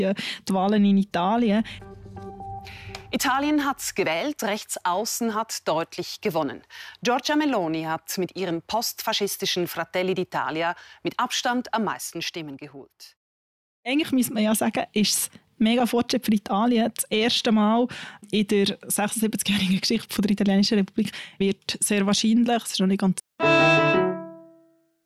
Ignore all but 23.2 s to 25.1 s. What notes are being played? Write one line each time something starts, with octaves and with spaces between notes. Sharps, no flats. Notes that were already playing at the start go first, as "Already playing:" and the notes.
D3 E4
D#3
D3
F#3